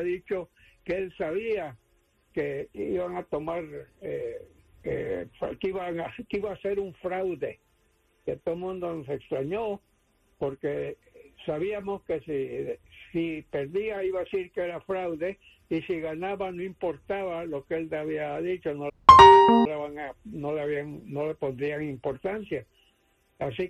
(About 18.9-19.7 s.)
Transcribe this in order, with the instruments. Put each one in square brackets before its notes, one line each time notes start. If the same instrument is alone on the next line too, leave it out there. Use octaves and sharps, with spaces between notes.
[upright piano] C6
[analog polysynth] G4 [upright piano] A#5
[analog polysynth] A#3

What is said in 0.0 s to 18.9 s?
dicho que él sabía que iban a tomar, eh, que, iban a, que iba a ser un fraude, que todo el mundo nos extrañó, porque sabíamos que si, si perdía iba a decir que era fraude y si ganaba no importaba lo que él había dicho, no